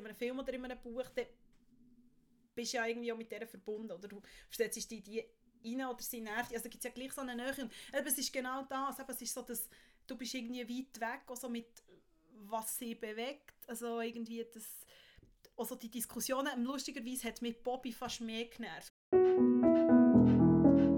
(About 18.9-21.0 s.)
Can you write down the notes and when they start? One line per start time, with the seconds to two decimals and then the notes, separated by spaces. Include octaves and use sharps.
19.13 F#4
19.37 B3
19.63 E4
19.89 B3
20.14 E1
20.39 E3
20.64 C#4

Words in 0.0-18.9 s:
in einem Film oder in einem Buch, dann bist ja irgendwie auch mit der verbunden oder du versetzt dich die rein oder sie nervt. Also gibt es ja gleich so eine Nähe. Und eben, es ist genau das. Eben, es ist so, dass du bist irgendwie weit weg, also mit was sie bewegt. Also irgendwie das also die Diskussionen, lustigerweise hat mit Bobby fast mehr genervt.